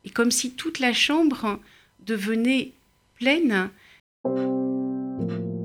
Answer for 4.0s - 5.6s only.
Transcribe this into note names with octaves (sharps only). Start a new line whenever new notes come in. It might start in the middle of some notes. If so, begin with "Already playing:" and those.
C3 G3 C4 G4 C5
A2 F3 A#3